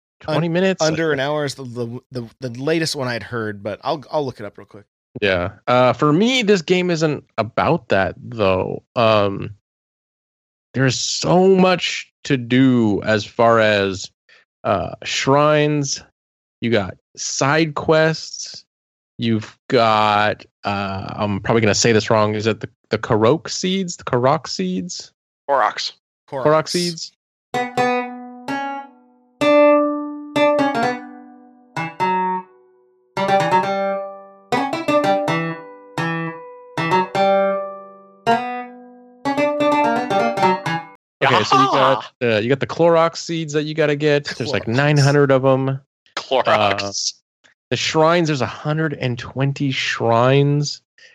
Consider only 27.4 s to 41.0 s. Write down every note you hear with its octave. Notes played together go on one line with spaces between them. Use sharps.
B3
B3
C#4
D4
D4
C#4
A#3
B3
E3
F#3
G3
G3
E3
F#3
G3
B3
C#4
E4
D4
G3
E3
E3
E3
F#3
G3
A#3
B3
C#4
D4
D4
D4
A#3
B3
G3
A#3
G3
F#3
E3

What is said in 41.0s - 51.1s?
Okay, so you got uh, you got the Clorox seeds that you got to get. There's like 900 of them. Clorox. the shrines there's 120 shrines